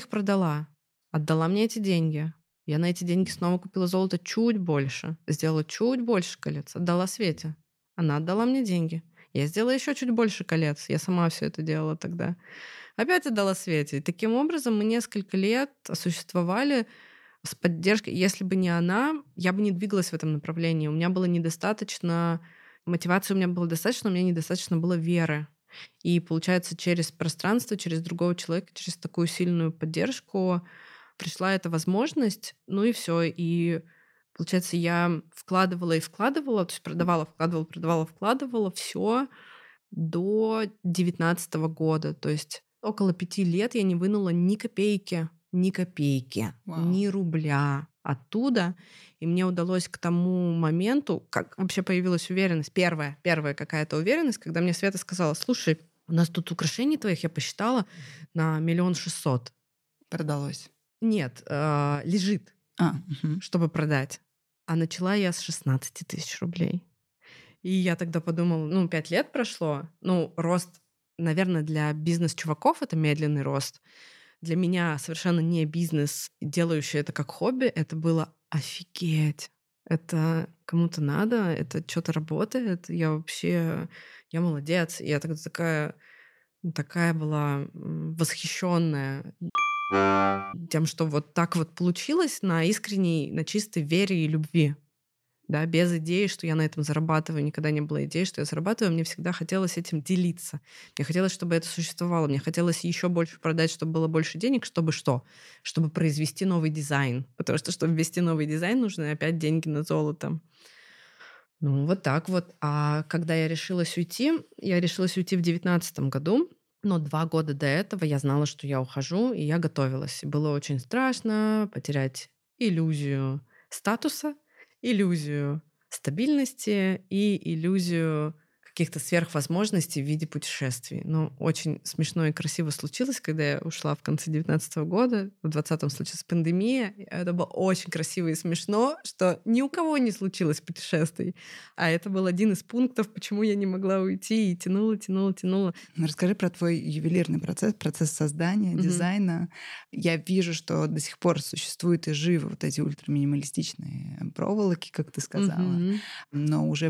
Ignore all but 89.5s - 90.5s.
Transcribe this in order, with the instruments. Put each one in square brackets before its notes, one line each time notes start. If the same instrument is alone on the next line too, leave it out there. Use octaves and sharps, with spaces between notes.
[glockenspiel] D6 D7
[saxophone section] G2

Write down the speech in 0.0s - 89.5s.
их продала. Отдала мне эти деньги. Я на эти деньги снова купила золото чуть больше. Сделала чуть больше колец. Отдала Свете. Она отдала мне деньги. Я сделала еще чуть больше колец. Я сама все это делала тогда. Опять отдала Свете. И таким образом мы несколько лет существовали с поддержкой. Если бы не она, я бы не двигалась в этом направлении. У меня было недостаточно мотивации, у меня было достаточно, у меня недостаточно было веры. И получается, через пространство, через другого человека, через такую сильную поддержку пришла эта возможность, ну и все. И Получается, я вкладывала и вкладывала, то есть продавала, вкладывала, продавала, вкладывала все до 2019 года. То есть около пяти лет я не вынула ни копейки, ни копейки, Вау. ни рубля оттуда. И мне удалось к тому моменту, как вообще появилась уверенность, первая, первая какая-то уверенность, когда мне Света сказала, слушай, у нас тут украшений твоих, я посчитала, на миллион шестьсот. Продалось? Нет, э, лежит, а, угу. чтобы продать. А начала я с 16 тысяч рублей. И я тогда подумала, ну, пять лет прошло, ну, рост, наверное, для бизнес-чуваков это медленный рост. Для меня совершенно не бизнес, делающий это как хобби, это было офигеть. Это кому-то надо, это что-то работает, я вообще, я молодец. Я тогда такая, такая была восхищенная